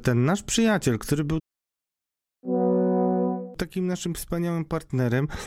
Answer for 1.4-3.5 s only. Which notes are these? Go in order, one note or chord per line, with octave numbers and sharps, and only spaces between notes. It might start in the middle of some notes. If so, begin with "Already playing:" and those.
F#3 B3